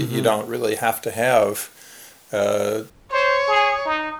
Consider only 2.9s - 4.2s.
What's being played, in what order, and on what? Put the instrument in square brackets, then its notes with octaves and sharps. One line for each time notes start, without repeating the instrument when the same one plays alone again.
[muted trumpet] C5 [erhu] C#5
[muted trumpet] G#4
D#4